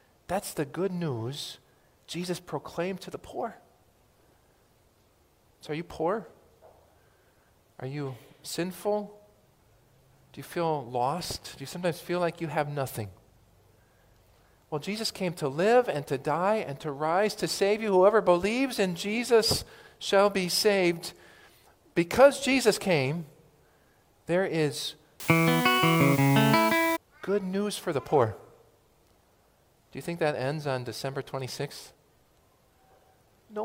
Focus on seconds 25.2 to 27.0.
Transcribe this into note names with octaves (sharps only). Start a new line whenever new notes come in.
E3
B3
F#4
E3
C#3
C#3
A3
E4
E4